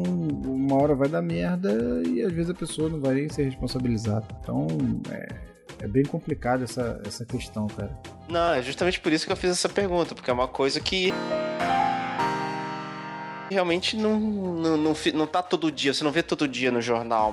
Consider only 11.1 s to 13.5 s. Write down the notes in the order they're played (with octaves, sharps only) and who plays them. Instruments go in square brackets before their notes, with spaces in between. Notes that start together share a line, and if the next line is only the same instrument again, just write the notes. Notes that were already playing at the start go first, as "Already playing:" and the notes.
Already playing: [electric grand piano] C#3 F3 A#3 D#4
[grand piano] D#5
[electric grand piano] C2 A#2 F3 C4 [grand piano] F5
[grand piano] G5
G#5
[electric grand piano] C3 D#3 G3 [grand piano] A#5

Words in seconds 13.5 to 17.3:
realmente não, não, não, não tá todo dia, você não vê todo dia no jornal,